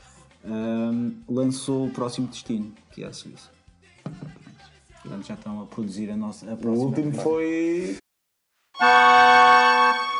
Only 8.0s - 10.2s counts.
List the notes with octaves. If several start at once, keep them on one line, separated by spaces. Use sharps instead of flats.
B3 F#5 A5 C#6 G6